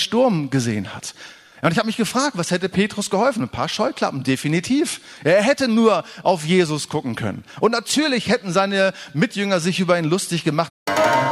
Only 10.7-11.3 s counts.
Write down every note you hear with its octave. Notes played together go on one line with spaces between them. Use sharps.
G2
G#2
A#2
C3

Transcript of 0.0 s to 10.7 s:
Sturm gesehen hat. Und ich habe mich gefragt, was hätte Petrus geholfen? Ein paar Scheuklappen, definitiv. Er hätte nur auf Jesus gucken können. Und natürlich hätten seine Mitjünger sich über ihn lustig gemacht.